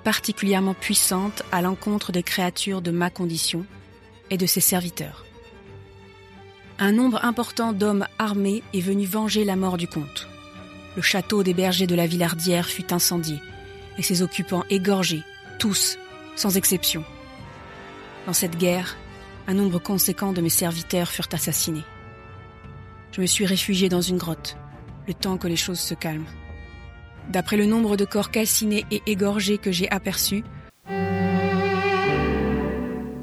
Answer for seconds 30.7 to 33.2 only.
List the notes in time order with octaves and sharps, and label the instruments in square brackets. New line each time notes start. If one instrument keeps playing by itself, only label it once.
[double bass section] G2 F#3 [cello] F3 [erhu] G4
[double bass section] C#2 F#3 B3 [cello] D3